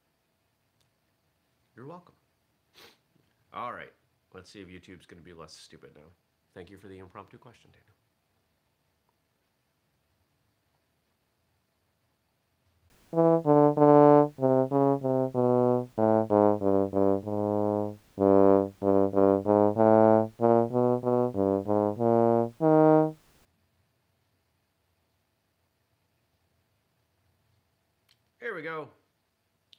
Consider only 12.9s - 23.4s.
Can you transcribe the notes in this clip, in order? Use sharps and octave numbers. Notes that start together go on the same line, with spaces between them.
E3
D3
D3
C3
C#3
C3
B2
A2
G#2
G2
G2
G#2
G2
G2
G2
G#2
A2
A#2
B2
B2
G2
G#2
A#2
D#3